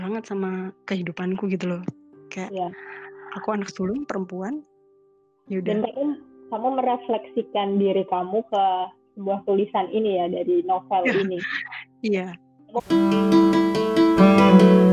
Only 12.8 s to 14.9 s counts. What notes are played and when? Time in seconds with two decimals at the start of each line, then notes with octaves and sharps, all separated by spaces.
12.90 G3 E4
13.11 A3
13.32 E4
13.53 E4
13.75 A3
13.96 E4
14.17 G3 A3
14.38 B4
14.49 F#3
14.59 A3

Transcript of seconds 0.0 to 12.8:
banget sama kehidupanku gitu loh. Kayak yeah. aku anak sulung perempuan. Yaudah. Dan kamu, kamu merefleksikan diri kamu ke sebuah tulisan ini ya dari novel ini. Iya. Kamu